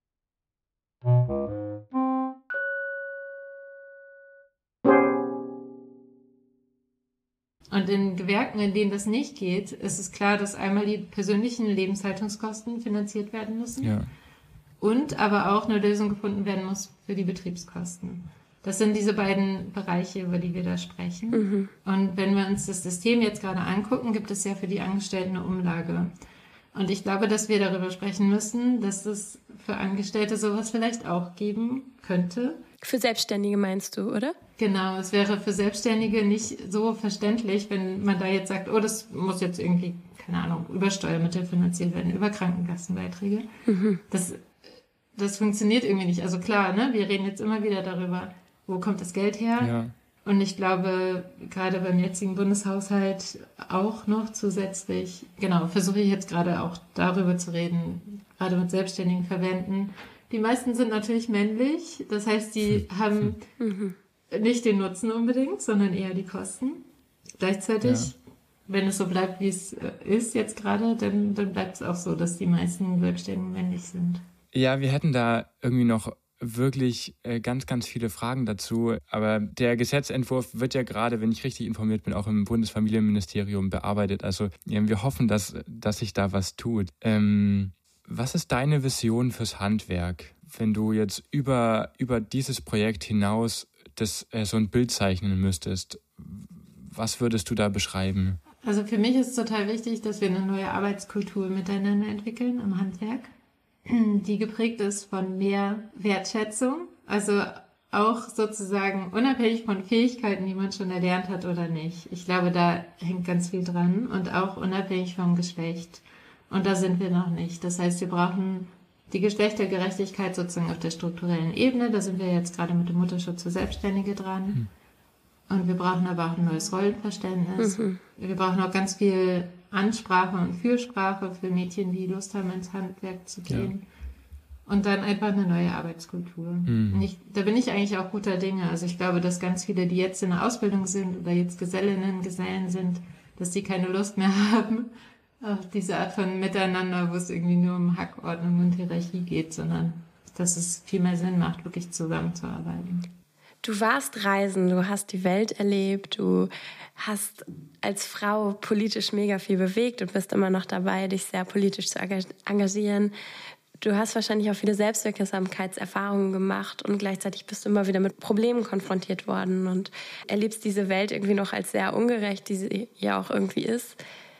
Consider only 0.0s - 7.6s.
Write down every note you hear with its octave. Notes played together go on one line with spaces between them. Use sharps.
B2
C#2
G#2
C4
C#5 F#6
B3 C#4 G4 G#4 C5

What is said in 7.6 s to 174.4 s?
Und in Gewerken, in denen das nicht geht, ist es klar, dass einmal die persönlichen Lebenshaltungskosten finanziert werden müssen. Ja. Und aber auch eine Lösung gefunden werden muss für die Betriebskosten. Das sind diese beiden Bereiche, über die wir da sprechen. Mhm. Und wenn wir uns das System jetzt gerade angucken, gibt es ja für die Angestellten eine Umlage. Und ich glaube, dass wir darüber sprechen müssen, dass es für Angestellte sowas vielleicht auch geben könnte. Für Selbstständige meinst du, oder? Genau, es wäre für Selbstständige nicht so verständlich, wenn man da jetzt sagt, oh, das muss jetzt irgendwie, keine Ahnung, über Steuermittel finanziert werden, über Krankenkassenbeiträge. Mhm. Das, das funktioniert irgendwie nicht. Also klar, ne, wir reden jetzt immer wieder darüber, wo kommt das Geld her? Ja. Und ich glaube, gerade beim jetzigen Bundeshaushalt auch noch zusätzlich, genau, versuche ich jetzt gerade auch darüber zu reden, gerade mit selbstständigen Verwenden, die meisten sind natürlich männlich, das heißt, die haben mhm. nicht den Nutzen unbedingt, sondern eher die Kosten. Gleichzeitig, ja. wenn es so bleibt, wie es äh, ist jetzt gerade, dann, dann bleibt es auch so, dass die meisten Selbstständigen männlich sind. Ja, wir hätten da irgendwie noch wirklich äh, ganz, ganz viele Fragen dazu. Aber der Gesetzentwurf wird ja gerade, wenn ich richtig informiert bin, auch im Bundesfamilienministerium bearbeitet. Also wir hoffen, dass, dass sich da was tut. Ähm, was ist deine Vision fürs Handwerk, wenn du jetzt über, über dieses Projekt hinaus das, äh, so ein Bild zeichnen müsstest? Was würdest du da beschreiben? Also für mich ist total wichtig, dass wir eine neue Arbeitskultur miteinander entwickeln im Handwerk, die geprägt ist von mehr Wertschätzung, also auch sozusagen unabhängig von Fähigkeiten, die man schon erlernt hat oder nicht. Ich glaube, da hängt ganz viel dran und auch unabhängig vom Geschlecht. Und da sind wir noch nicht. Das heißt, wir brauchen die Geschlechtergerechtigkeit sozusagen auf der strukturellen Ebene. Da sind wir jetzt gerade mit dem Mutterschutz für Selbstständige dran. Mhm. Und wir brauchen aber auch ein neues Rollenverständnis. Mhm. Wir brauchen auch ganz viel Ansprache und Fürsprache für Mädchen, die Lust haben, ins Handwerk zu gehen. Ja. Und dann einfach eine neue Arbeitskultur. Mhm. Ich, da bin ich eigentlich auch guter Dinge. Also ich glaube, dass ganz viele, die jetzt in der Ausbildung sind oder jetzt Gesellinnen, Gesellen sind, dass die keine Lust mehr haben, auf diese Art von Miteinander, wo es irgendwie nur um Hackordnung und Hierarchie geht, sondern dass es viel mehr Sinn macht, wirklich zusammenzuarbeiten. Du warst reisen, du hast die Welt erlebt, du hast als Frau politisch mega viel bewegt und bist immer noch dabei, dich sehr politisch zu engagieren. Du hast wahrscheinlich auch viele Selbstwirksamkeitserfahrungen gemacht und gleichzeitig bist du immer wieder mit Problemen konfrontiert worden und erlebst diese Welt irgendwie noch als sehr ungerecht, die sie ja auch irgendwie ist.